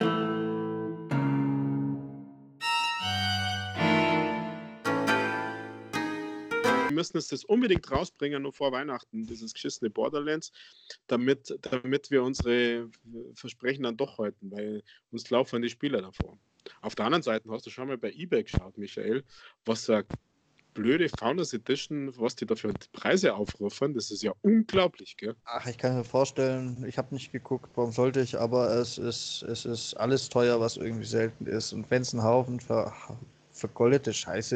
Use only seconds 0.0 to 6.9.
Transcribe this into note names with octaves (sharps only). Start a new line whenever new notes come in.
A2 E3 A3
C#2 A#2 C#3
A#5 E6 A#6
G2 F#5 F#6 G6
D#3 E3 A3 D4 E4 F4
A2 E3 C#4 D#4
E4 F4 G4 A4 B4 G5
D#4 G#4
A#4
B3 C4 E4 G4 G#4 C5